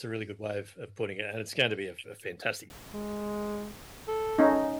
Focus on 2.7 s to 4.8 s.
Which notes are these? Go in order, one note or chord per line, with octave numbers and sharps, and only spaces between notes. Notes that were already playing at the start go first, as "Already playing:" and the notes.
G#3
A4
C#4 D#4